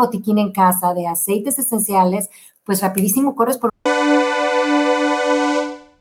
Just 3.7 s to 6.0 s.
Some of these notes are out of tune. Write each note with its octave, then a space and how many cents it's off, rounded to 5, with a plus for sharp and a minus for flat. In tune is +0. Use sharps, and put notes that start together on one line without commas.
D4 +0 B4 +20 F#5 +0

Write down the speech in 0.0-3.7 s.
botiquín en casa de aceites esenciales, pues rapidísimo corres por